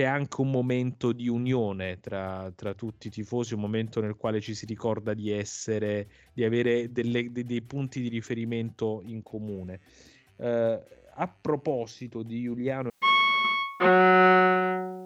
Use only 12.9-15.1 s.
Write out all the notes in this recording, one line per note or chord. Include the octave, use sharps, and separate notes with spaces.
C#6
F#3